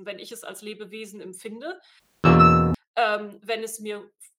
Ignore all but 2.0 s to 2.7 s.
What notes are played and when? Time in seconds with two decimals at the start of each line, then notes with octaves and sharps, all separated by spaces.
2.24 E2 B2 A#3 C#4 E6
2.39 E6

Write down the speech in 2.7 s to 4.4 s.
ähm, wenn es mir